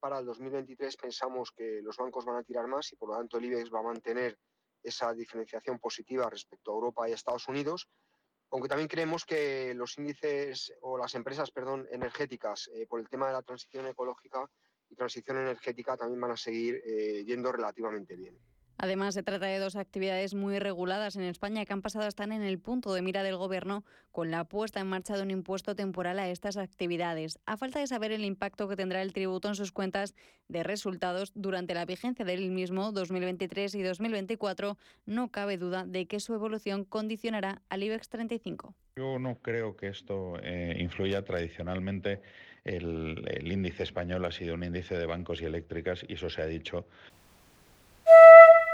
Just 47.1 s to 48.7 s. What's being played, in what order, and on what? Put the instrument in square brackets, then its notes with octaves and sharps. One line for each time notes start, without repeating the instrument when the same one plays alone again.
[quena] E5